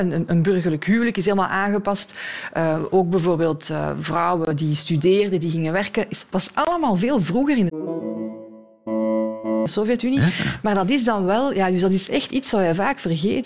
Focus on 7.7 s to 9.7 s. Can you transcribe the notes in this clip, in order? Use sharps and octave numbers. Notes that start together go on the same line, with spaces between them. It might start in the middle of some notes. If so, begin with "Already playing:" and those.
D#3
F#3
E3
A2
A2
A2
A2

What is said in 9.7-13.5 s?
Sovjet-Unie. Maar dat is dan wel, ja, dus dat is echt iets wat je vaak vergeet.